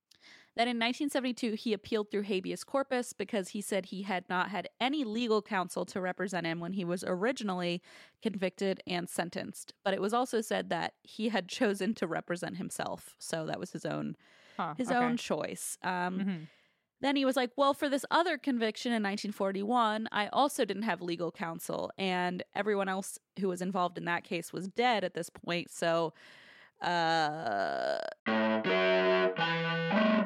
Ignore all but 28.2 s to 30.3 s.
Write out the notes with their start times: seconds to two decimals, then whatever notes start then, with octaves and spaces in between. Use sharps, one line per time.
28.28 A2
28.66 F#3 A#4
29.38 E3 G#5
29.92 G3 A3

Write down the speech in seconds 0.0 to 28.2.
Then in 1972, he appealed through habeas corpus because he said he had not had any legal counsel to represent him when he was originally convicted and sentenced. But it was also said that he had chosen to represent himself, so that was his own Huh, his okay. own choice. Um, Mhm. Then he was like, Well, for this other conviction in 1941, I also didn't have legal counsel, and everyone else who was involved in that case was dead at this point. So uh,